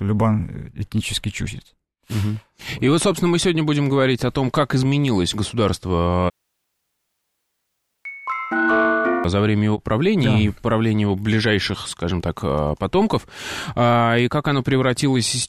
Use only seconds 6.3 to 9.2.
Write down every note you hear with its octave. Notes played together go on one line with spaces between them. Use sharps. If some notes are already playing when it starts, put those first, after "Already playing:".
C#7
C6 E6 C7
A#3 E4 G5 F#6
A4 E5 C#6 D6 E6 F#6
C4 F4 F5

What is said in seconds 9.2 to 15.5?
а, за время его правления да. и правления его ближайших, скажем так, а, потомков, а, и как оно превратилось из